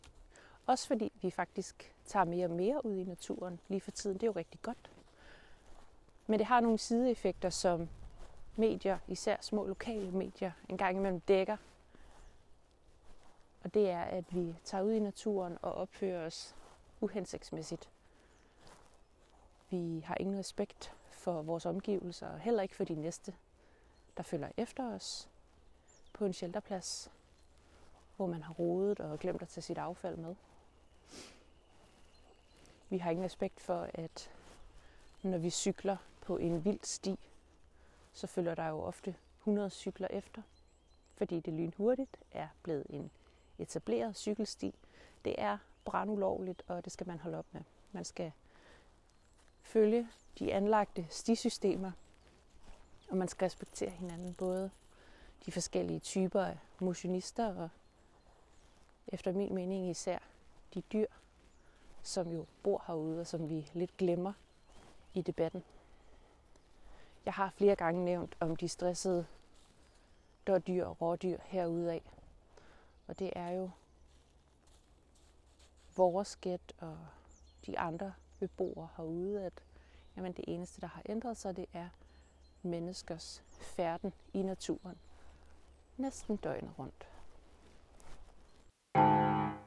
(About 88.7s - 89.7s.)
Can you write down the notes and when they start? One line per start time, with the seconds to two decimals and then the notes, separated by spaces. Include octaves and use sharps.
88.95 D2 G#2 G5 A5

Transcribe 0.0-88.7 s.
Også fordi vi faktisk tager mere og mere ud i naturen lige for tiden. Det er jo rigtig godt. Men det har nogle sideeffekter, som medier, især små lokale medier, en gang imellem dækker. Og det er, at vi tager ud i naturen og opfører os uhensigtsmæssigt. Vi har ingen respekt for vores omgivelser, og heller ikke for de næste, der følger efter os på en shelterplads, hvor man har rodet og glemt at tage sit affald med. Vi har ingen respekt for, at når vi cykler på en vild sti, så følger der jo ofte 100 cykler efter, fordi det lynhurtigt er blevet en etableret cykelsti. Det er brandulovligt, og det skal man holde op med. Man skal følge de anlagte stisystemer, og man skal respektere hinanden, både de forskellige typer af motionister og efter min mening især de dyr, som jo bor herude, og som vi lidt glemmer i debatten. Jeg har flere gange nævnt om de stressede dårdyr og rådyr herude af. Og det er jo vores gæt og de andre beboere herude, at jamen, det eneste, der har ændret sig, det er menneskers færden i naturen. Næsten døgnet rundt.